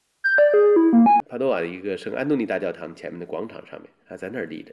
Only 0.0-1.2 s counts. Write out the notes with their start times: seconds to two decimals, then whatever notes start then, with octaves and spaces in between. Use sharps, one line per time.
0.24 G6
0.38 D5
0.54 G#4
0.76 E4
0.93 A#3
1.06 G#5